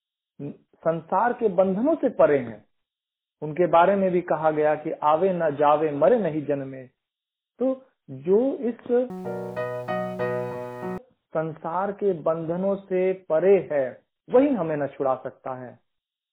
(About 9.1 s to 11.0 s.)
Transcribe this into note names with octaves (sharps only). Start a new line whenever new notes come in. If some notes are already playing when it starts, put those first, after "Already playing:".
Already playing: F#3
B2 A#4 D5
B2 B4 D#5
F#3 D#5 F#5
B2 B4 D#5
B2
F#3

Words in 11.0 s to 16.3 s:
संसार के बंधनों से परे है, वही हमें न छुड़ा सकता है।